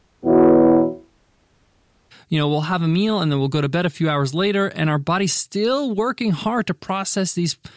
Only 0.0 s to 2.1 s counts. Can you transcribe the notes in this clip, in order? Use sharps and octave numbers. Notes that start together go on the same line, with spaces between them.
E2 B2 F#3 B3 E4